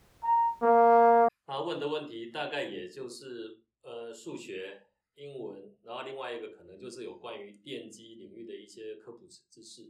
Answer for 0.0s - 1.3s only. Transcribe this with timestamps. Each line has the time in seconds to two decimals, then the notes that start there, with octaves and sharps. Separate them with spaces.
0.23 A#5
0.62 A#3